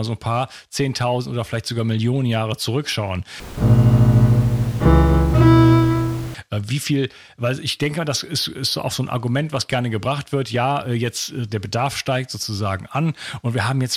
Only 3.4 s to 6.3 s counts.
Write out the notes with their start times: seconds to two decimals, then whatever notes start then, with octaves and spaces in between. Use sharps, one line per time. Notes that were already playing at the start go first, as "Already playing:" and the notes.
3.57 A1 B2
4.81 C#2 E3
5.30 B2 E4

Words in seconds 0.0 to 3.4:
so ein paar 10.000 oder vielleicht sogar Millionen Jahre zurückschauen?